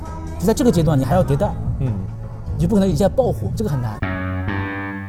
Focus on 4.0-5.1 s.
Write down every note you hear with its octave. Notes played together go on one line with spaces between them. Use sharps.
F#2
G2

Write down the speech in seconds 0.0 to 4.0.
就在这个阶段，你还要迭代，嗯你就不可能一下爆火，这个很难。